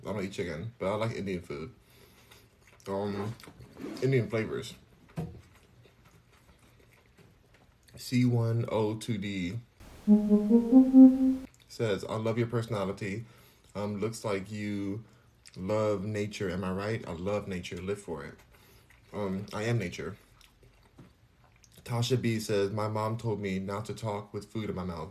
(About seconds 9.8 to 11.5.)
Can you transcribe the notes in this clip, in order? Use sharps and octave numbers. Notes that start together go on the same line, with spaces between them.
G#3
G#3
A#3
C4
C4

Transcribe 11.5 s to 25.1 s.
says, I love your personality. Um, looks like you love nature. Am I right? I love nature. Live for it. Um, I am nature. Tasha B says, My mom told me not to talk with food in my mouth.